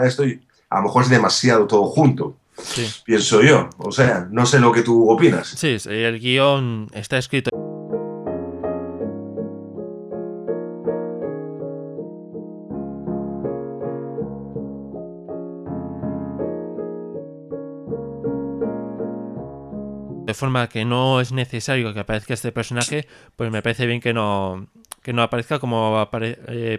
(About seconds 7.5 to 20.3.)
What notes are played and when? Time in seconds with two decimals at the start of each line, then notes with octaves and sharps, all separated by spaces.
7.52 D#3 G#3 F4 A#4
7.90 D#3 G#3 F4 A#4
8.26 F2 F3 C#4 G#4 D#5
8.63 F2 F3 C#4 G#4 D#5
9.00 G#2 F3 C#4 A#4 C#5
9.37 G#2 F3 C#4 A#4 C#5
9.74 F3 G#3 F4 G#4 C#5
10.11 F3 G#3 F4 G#4 C#5
10.47 F3 A#3 D#4 A#4 C#5
10.84 F3 A#3 D#4 A#4 C#5
11.22 D#3 C#4 G#4 C#5
11.59 D#3 C#4 G#4 C#5
11.96 F3 G#3 D#4 A#4
12.33 F3 G#3 D#4 A#4
12.70 C#2 C#3 F3 G#3 F4
13.06 C#2 C#3 F3 G#3 F4
13.43 C#3 A#3 F4 G#4 C#5
13.81 C#3 A#3 F4 G#4 C#5
14.18 C#2 C#3 G#3 C#4 A#4
14.55 C#2 C#3 G#3 C#4 A#4
14.92 F3 C#4 G#4 D#5
15.28 F3 C#4 G#4 D#5
15.66 F2 C#3 G#3
16.02 F2 C#3 G#3
16.39 F3 A#3 D#4 G#4 C#5
16.76 F3 A#3 D#4 G#4 C#5
17.13 D#3 C#4 A#4 C#5
17.50 D#3 C#4 A#4 C#5
17.87 C#2 C#3 A#3 C#4 A#4
18.24 C#2 C#3 A#3 C#4 A#4
18.61 A#2 G#3 C#4 A#4
18.98 A#2 G#3 C#4 A#4
19.34 C#2 C#3 G#3
19.72 C#2 C#3 G#3
20.09 C#3 F3